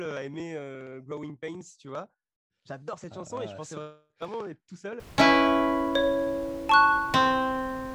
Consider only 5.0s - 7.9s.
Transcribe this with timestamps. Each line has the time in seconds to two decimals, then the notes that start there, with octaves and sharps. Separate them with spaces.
5.18 C#4 E4 B4
5.95 C#5
6.69 A5 C#6 F#6
7.14 C4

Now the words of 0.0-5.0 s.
à aimer euh, Growing Pains, tu vois. J'adore cette chanson et je ah, pensais vraiment être tout seul.